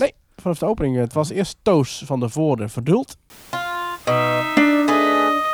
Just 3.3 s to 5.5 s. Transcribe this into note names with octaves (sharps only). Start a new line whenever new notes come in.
F4
B2 D#4 E5
D4 D5
A3 G#4 B4 D#5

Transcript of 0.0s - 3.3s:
Nee. Vanaf de opening, het was eerst Toos van de Voorde Verdult.